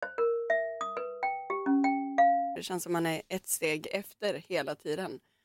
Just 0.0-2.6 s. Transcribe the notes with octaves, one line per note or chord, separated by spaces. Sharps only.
C5
A#4
E5
D#6
B4
G5
G4
C#4
G5
F5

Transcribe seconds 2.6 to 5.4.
det känns som man är ett steg efter hela tiden.